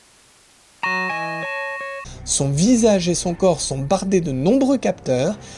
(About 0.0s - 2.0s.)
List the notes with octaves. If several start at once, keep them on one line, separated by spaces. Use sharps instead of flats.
F#3 A#5 C#6 A#6 E7
E3 D#5 G#5
C#5 A5
C#5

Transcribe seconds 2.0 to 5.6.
Son visage et son corps sont bardés de nombreux capteurs,